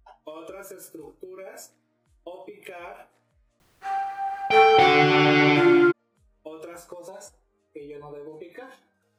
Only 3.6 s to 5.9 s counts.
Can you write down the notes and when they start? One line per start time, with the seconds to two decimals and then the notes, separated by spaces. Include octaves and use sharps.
3.83 G5
4.51 A4 G5
4.79 D3 F#4 F#5
5.55 F4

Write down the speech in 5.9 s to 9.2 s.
otras cosas que yo no debo picar.